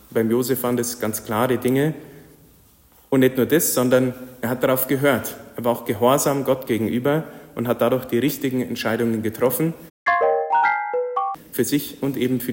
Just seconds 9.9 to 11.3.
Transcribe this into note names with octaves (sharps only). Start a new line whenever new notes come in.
F5 C6 C#6 G#6 A6 C7
A#4 C#5 D#5 G5
G5 A#5 F#6
G#5 A5 F6 G6 B6 C7
B4
G5 C#6 D6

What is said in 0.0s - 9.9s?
Beim Josef waren das ganz klare Dinge. Und nicht nur das, sondern er hat darauf gehört. Er war auch gehorsam Gott gegenüber und hat dadurch die richtigen Entscheidungen getroffen